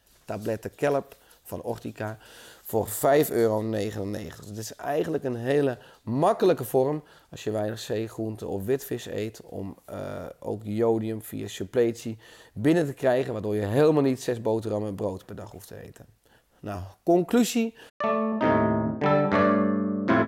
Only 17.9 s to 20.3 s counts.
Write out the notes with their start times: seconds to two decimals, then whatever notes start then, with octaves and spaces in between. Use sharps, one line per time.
18.00 A3 D5
18.41 D#2 A2 C3 D#4
19.01 D3 G3 A4
19.32 G2 A3 C#5 D5
20.08 F2 A2 C3 E4 F4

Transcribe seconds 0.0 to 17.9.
tabletten kelp van Ortica voor 5,99 euro. Het is eigenlijk een hele makkelijke vorm als je weinig zeegroente of witvis eet om uh, ook jodium via suppletie binnen te krijgen, waardoor je helemaal niet 6 boterhammen brood per dag hoeft te eten. Nou, conclusie